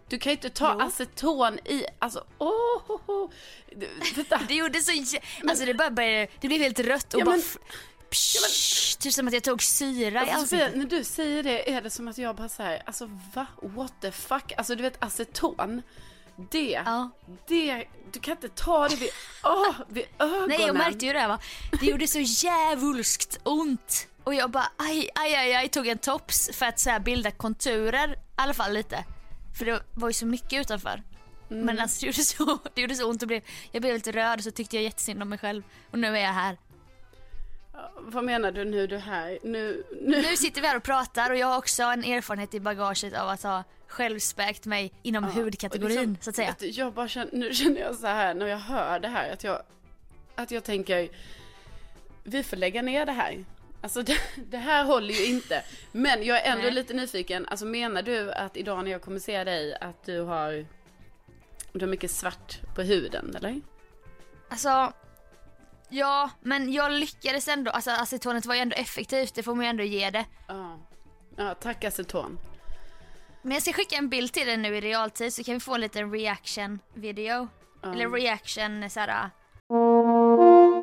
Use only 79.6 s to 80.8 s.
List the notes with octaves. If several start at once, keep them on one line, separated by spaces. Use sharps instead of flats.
A#3
A#3
F4